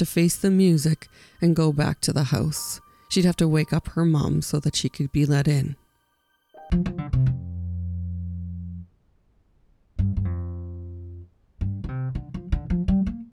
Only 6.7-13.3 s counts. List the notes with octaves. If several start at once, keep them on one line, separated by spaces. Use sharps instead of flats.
F3
F3
D3
C3
F2
G2
G2
F2
G2
D3
C3
D3
F3
D3
F3
G3
A#3